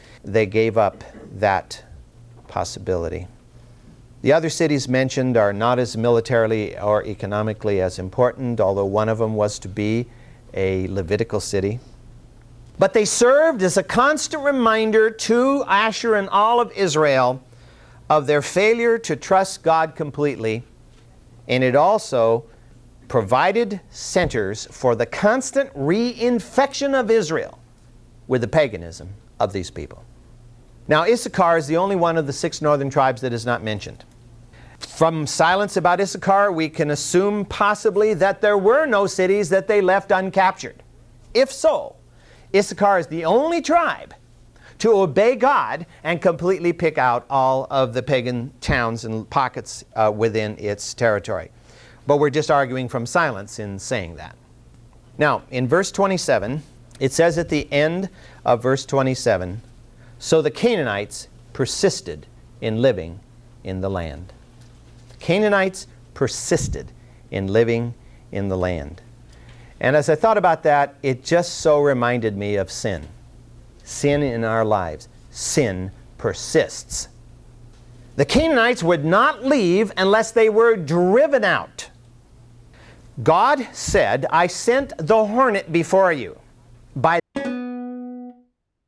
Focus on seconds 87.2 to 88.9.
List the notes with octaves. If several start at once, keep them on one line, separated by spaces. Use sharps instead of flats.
C#4
B3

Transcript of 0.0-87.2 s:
they gave up that possibility. The other cities mentioned are not as militarily or economically as important, although one of them was to be a Levitical city. But they served as a constant reminder to Asher and all of Israel of their failure to trust God completely, and it also provided centers for the constant reinfection of Israel with the paganism of these people. Now, Issachar is the only one of the six northern tribes that is not mentioned. From silence about Issachar, we can assume possibly that there were no cities that they left uncaptured. If so, Issachar is the only tribe to obey God and completely pick out all of the pagan towns and pockets uh, within its territory. But we're just arguing from silence in saying that. Now, in verse 27, it says at the end of verse 27 So the Canaanites persisted in living in the land. Canaanites persisted in living in the land. And as I thought about that, it just so reminded me of sin. Sin in our lives. Sin persists. The Canaanites would not leave unless they were driven out. God said, I sent the hornet before you. By